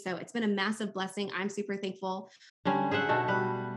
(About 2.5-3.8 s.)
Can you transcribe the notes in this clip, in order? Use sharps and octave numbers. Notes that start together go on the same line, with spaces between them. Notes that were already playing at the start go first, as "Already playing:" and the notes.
D3 G3 C#4
G#4 C5 E5 F#5
B2 A3 D#4 F#4
G3 B4